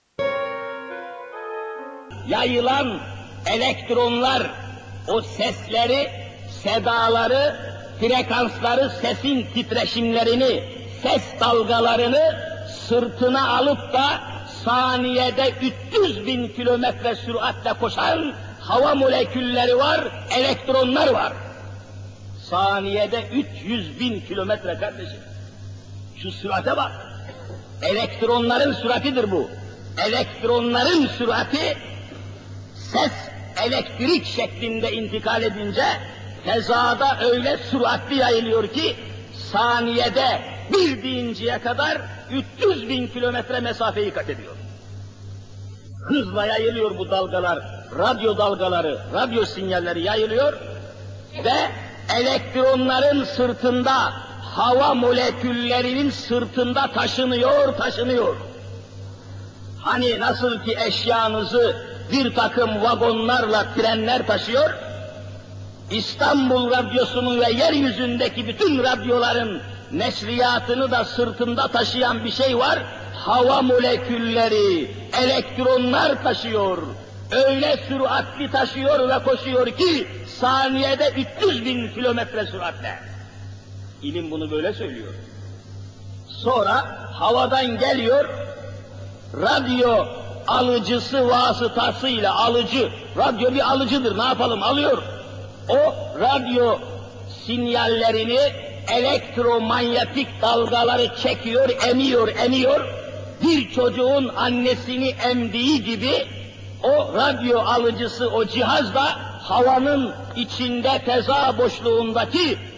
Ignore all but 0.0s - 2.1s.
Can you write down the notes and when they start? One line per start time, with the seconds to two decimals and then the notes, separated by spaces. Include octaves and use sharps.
0.19 C4 A#4 C#5
0.90 F4 B4
1.32 A4 D#5 G#5
1.77 C4 C#4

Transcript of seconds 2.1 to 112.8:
yayılan elektronlar, o sesleri, sedaları, frekansları, sesin titreşimlerini, ses dalgalarını sırtına alıp da saniyede 300 bin kilometre süratle koşan hava molekülleri var, elektronlar var. Saniyede 300 bin kilometre kardeşim. Şu sürate bak. Elektronların süratidir bu. Elektronların sürati ses elektrik şeklinde intikal edince fezada öyle süratli yayılıyor ki saniyede bir deyinceye kadar 300 bin kilometre mesafeyi kat ediyor. Hızla yayılıyor bu dalgalar, radyo dalgaları, radyo sinyalleri yayılıyor ve elektronların sırtında, hava moleküllerinin sırtında taşınıyor, taşınıyor. Hani nasıl ki eşyanızı bir takım vagonlarla trenler taşıyor, İstanbul Radyosu'nun ve yeryüzündeki bütün radyoların neşriyatını da sırtında taşıyan bir şey var. Hava molekülleri, elektronlar taşıyor. Öyle süratli taşıyor ve koşuyor ki saniyede 300 bin kilometre süratle. İlim bunu böyle söylüyor. Sonra havadan geliyor, radyo alıcısı vasıtasıyla alıcı, radyo bir alıcıdır ne yapalım alıyor. O radyo sinyallerini elektromanyetik dalgaları çekiyor, emiyor, emiyor. Bir çocuğun annesini emdiği gibi o radyo alıcısı, o cihaz da havanın içinde teza boşluğundaki